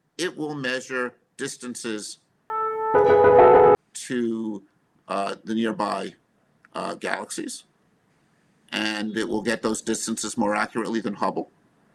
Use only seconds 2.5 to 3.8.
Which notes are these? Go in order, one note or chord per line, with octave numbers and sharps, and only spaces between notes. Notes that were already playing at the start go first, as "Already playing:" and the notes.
Already playing: A4
G#4 B4
G#4 B4
G#4 B4
F#4 A4
G#4 B4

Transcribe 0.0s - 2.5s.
it will measure distances